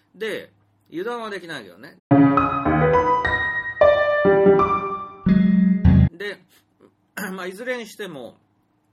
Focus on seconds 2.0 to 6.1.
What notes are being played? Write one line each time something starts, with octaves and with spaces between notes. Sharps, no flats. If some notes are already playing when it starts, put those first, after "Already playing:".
C#3
D#6
D#2
B4
B5
A#6
D5
G3
G3
D6
F#3 G#3
E2 C3 F#3 G#3